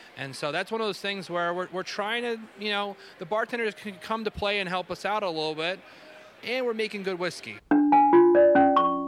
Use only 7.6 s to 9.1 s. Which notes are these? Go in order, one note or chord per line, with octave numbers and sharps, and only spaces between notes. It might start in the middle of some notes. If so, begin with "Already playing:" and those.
D4
G#5
F4
D5
C#4
C#6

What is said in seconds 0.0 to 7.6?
And so that's one of those things where we're, we're trying to, you know, the bartenders can come to play and help us out a little bit and we're making good whiskey.